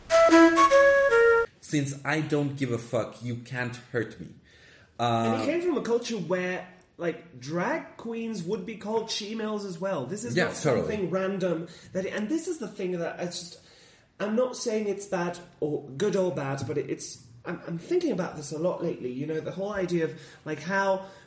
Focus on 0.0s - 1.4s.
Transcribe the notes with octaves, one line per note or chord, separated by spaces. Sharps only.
E5
E4
C#6
C#5
A#4